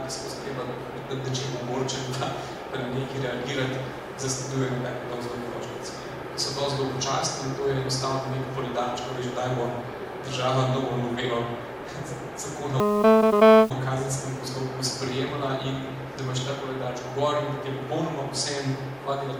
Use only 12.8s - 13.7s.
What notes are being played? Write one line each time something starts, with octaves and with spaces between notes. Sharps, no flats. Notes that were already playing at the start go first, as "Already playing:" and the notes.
Already playing: G#3
A3
A3
G#3
A3